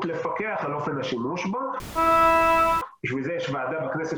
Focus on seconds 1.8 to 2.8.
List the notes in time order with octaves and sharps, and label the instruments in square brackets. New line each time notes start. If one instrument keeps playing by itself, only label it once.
[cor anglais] E4